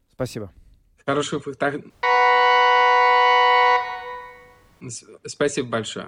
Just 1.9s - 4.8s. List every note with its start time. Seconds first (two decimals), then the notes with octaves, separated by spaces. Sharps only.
2.03 B4 F#5 A#5 B5 C#6